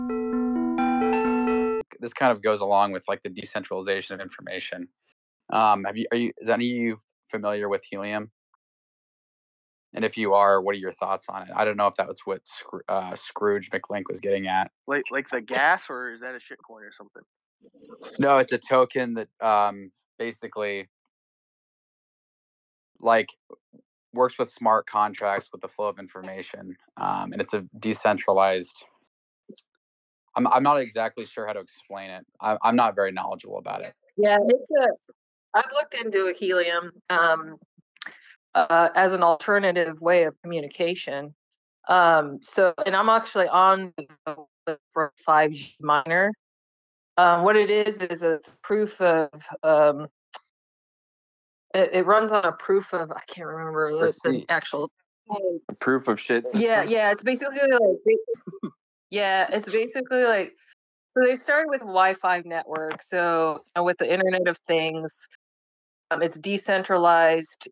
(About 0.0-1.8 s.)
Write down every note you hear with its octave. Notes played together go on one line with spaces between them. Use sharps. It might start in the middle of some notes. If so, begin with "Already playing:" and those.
Already playing: B3
A4
B3
E4
B3 G5
A4
A5
B3
A4